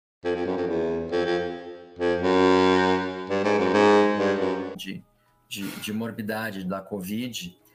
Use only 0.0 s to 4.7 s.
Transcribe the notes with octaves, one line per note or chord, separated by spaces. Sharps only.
F2
F2
F#2
F2
E2
F2
F2
F2
F#2
G2
G#2
F#2
G#2
G2
F#2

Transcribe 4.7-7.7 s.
de, de, de morbidade da Covid,